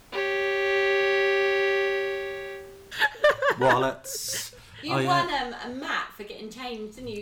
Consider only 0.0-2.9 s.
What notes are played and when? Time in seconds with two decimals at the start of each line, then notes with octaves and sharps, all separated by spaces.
0.12 G4 C#5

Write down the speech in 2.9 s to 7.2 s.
pens, wallets. You Oh, won yeah. um, a mat for getting changed, didn't you?